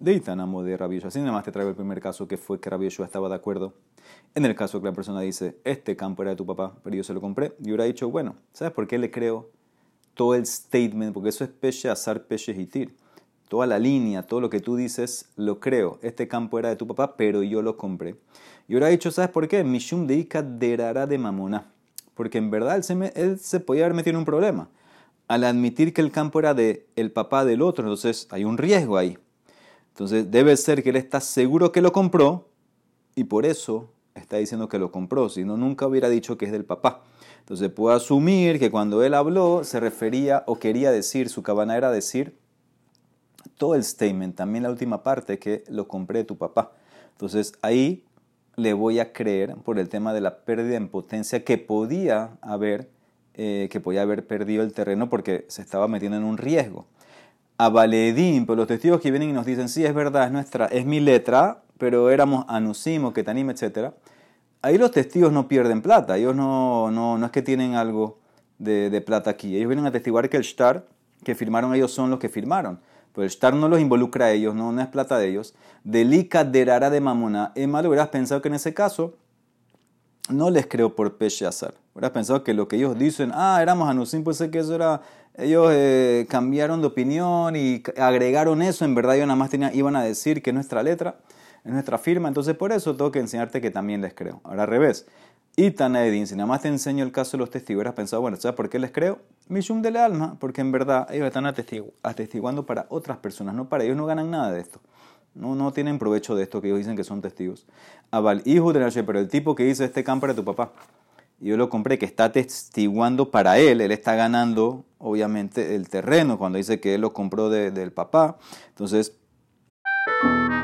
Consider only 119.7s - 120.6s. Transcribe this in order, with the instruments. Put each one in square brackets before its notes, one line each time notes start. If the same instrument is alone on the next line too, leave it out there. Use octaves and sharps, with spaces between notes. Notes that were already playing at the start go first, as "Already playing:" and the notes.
[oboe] G5
[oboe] A4 [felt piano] B4
[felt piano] E2 B2 C#6
[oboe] D#4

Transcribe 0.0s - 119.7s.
De Itanamo de Rabbi Así nada más te traigo el primer caso que fue que Rabbi estaba de acuerdo. En el caso que la persona dice, este campo era de tu papá, pero yo se lo compré. Y hubiera dicho, bueno, ¿sabes por qué le creo todo el statement? Porque eso es Peshe Azar, Peshe Hitir toda la línea, todo lo que tú dices, lo creo. Este campo era de tu papá, pero yo lo compré. Y ahora ha dicho, ¿sabes por qué? Mishum deika derara de mamona. Porque en verdad él se, él se podía haber metido en un problema. Al admitir que el campo era de el papá del otro, entonces hay un riesgo ahí. Entonces debe ser que él está seguro que lo compró y por eso está diciendo que lo compró. Si no, nunca hubiera dicho que es del papá. Entonces puedo asumir que cuando él habló se refería o quería decir, su cabana era decir, todo el statement, también la última parte que lo compré de tu papá. Entonces ahí le voy a creer por el tema de la pérdida en potencia que podía haber, eh, que podía haber perdido el terreno porque se estaba metiendo en un riesgo. A Valedín, pero los testigos que vienen y nos dicen, sí, es verdad, es nuestra, es mi letra, pero éramos Anusim que Ketanim, etc. Ahí los testigos no pierden plata, ellos no, no, no es que tienen algo de, de plata aquí, ellos vienen a testiguar que el shtar que firmaron ellos son los que firmaron. Pero el shtar no los involucra a ellos, no, es plata de ellos. Delica derara de mamona. Emma, hubieras pensado que en ese caso no les creo por peche azar. Hubieras pensado que lo que ellos dicen, ah, éramos anusim, pues sé que eso era. Ellos eh, cambiaron de opinión y agregaron eso. En verdad, ellos nada más tenían, iban a decir que nuestra letra, es nuestra firma. Entonces, por eso tengo que enseñarte que también les creo. Ahora, al revés. Y Tanaedin, si nada más te enseño el caso de los testigos, hubieras pensado, bueno, ¿sabes por qué les creo? Mishum del alma, porque en verdad ellos están atestiguando para otras personas, no para ellos, no ganan nada de esto. No, no tienen provecho de esto que ellos dicen que son testigos. Abal, hijo de Nashe, pero el tipo que dice este campo era tu papá. Yo lo compré, que está testiguando para él, él está ganando, obviamente, el terreno cuando dice que él lo compró del papá. Entonces,